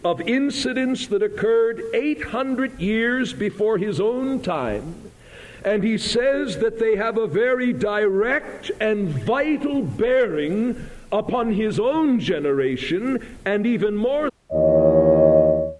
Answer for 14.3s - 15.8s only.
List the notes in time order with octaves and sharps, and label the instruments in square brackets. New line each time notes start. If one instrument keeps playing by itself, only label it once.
[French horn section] D#2 E3 C#5 D#5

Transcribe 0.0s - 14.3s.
of incidents that occurred 800 years before his own time, and he says that they have a very direct and vital bearing upon his own generation, and even more